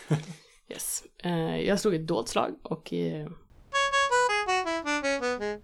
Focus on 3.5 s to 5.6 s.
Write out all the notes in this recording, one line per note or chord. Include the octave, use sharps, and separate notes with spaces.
C#5
C#5
B4
G#4
F#4
E4
D4
C#4
B3
G#3